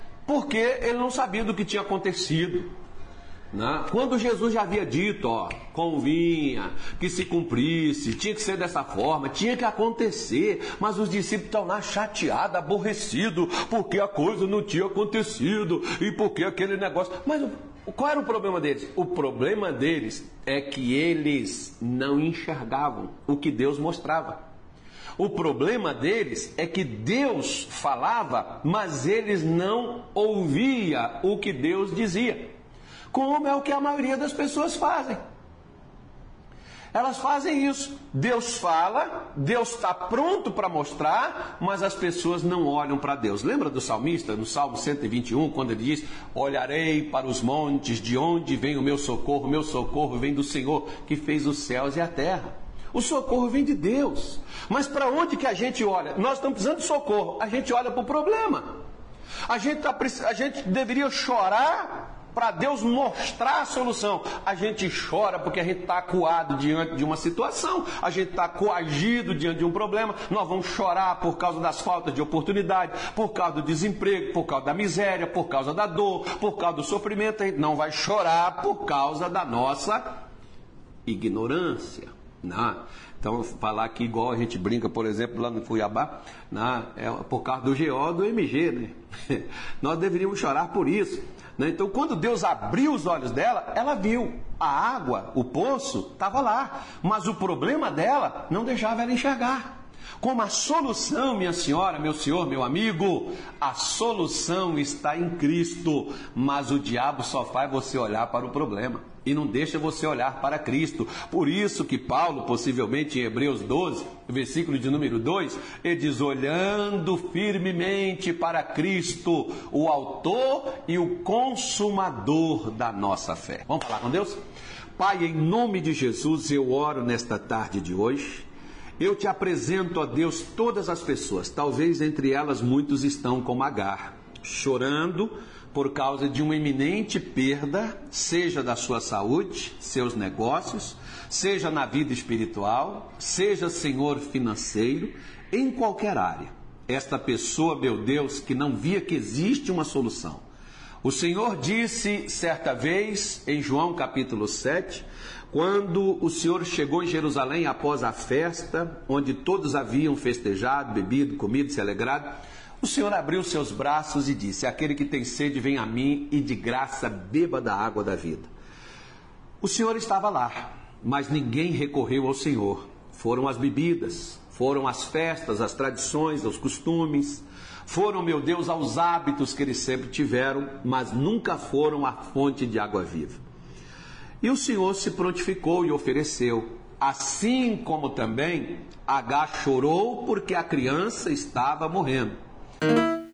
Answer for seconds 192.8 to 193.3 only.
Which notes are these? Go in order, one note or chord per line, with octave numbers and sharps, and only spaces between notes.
D#3
A#3
E4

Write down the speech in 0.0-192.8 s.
porque ele não sabia do que tinha acontecido. Né? Quando Jesus já havia dito, ó, convinha que se cumprisse, tinha que ser dessa forma, tinha que acontecer, mas os discípulos estão lá chateados, aborrecidos, porque a coisa não tinha acontecido e porque aquele negócio. Mas qual era o problema deles? O problema deles é que eles não enxergavam o que Deus mostrava. O problema deles é que Deus falava, mas eles não ouviam o que Deus dizia. Como é o que a maioria das pessoas fazem. Elas fazem isso. Deus fala, Deus está pronto para mostrar, mas as pessoas não olham para Deus. Lembra do salmista, no Salmo 121, quando ele diz: Olharei para os montes, de onde vem o meu socorro? Meu socorro vem do Senhor, que fez os céus e a terra. O socorro vem de Deus. Mas para onde que a gente olha? Nós estamos precisando de socorro. A gente olha para o problema. A gente, tá, a gente deveria chorar para Deus mostrar a solução. A gente chora porque a gente está acuado diante de uma situação, a gente está coagido diante de um problema. Nós vamos chorar por causa das faltas de oportunidade, por causa do desemprego, por causa da miséria, por causa da dor, por causa do sofrimento. A gente não vai chorar por causa da nossa ignorância. Né? Então, falar aqui igual a gente brinca, por exemplo, lá no Cuiabá, né? é por causa do GO do MG. Né? Nós deveríamos chorar por isso. Né? Então, quando Deus abriu os olhos dela, ela viu a água, o poço, estava lá. Mas o problema dela não deixava ela enxergar. Como a solução, minha senhora, meu senhor, meu amigo, a solução está em Cristo, mas o diabo só faz você olhar para o problema e não deixa você olhar para Cristo. Por isso que Paulo, possivelmente em Hebreus 12, versículo de número 2, ele diz: olhando firmemente para Cristo, o autor e o consumador da nossa fé. Vamos falar com Deus? Pai, em nome de Jesus, eu oro nesta tarde de hoje eu te apresento a Deus todas as pessoas, talvez entre elas muitos estão como Agar, chorando por causa de uma iminente perda, seja da sua saúde, seus negócios, seja na vida espiritual, seja senhor financeiro, em qualquer área. Esta pessoa, meu Deus, que não via que existe uma solução. O Senhor disse certa vez, em João capítulo 7, quando o Senhor chegou em Jerusalém após a festa, onde todos haviam festejado, bebido, comido, se alegrado, o Senhor abriu seus braços e disse: Aquele que tem sede, vem a mim e de graça beba da água da vida. O Senhor estava lá, mas ninguém recorreu ao Senhor. Foram as bebidas, foram as festas, as tradições, os costumes, foram, meu Deus, aos hábitos que eles sempre tiveram, mas nunca foram a fonte de água viva. E o Senhor se prontificou e ofereceu. Assim como também H chorou porque a criança estava morrendo.